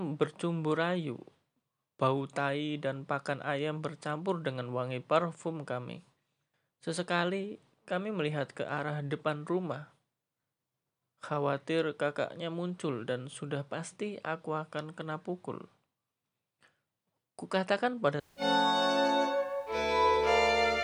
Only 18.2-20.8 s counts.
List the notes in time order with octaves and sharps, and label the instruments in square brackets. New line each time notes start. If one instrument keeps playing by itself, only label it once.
[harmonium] F3 A3 C#4 [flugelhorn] C#5 [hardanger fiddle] F#5 A5
[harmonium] D2 A4 [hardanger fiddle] E4 B4
[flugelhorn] A#4 [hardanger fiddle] D5 [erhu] F5